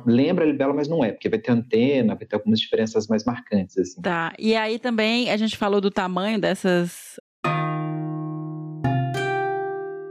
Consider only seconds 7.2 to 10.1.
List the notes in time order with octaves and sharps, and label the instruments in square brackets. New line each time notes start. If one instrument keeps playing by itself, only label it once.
[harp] D#3 F4 [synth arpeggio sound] D#6
[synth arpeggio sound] C3 [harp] F4
[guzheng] G4 G5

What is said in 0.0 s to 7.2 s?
lembra a libélula, mas não é, porque vai ter antena, vai ter algumas diferenças mais marcantes, assim. Tá. E aí também a gente falou do tamanho dessas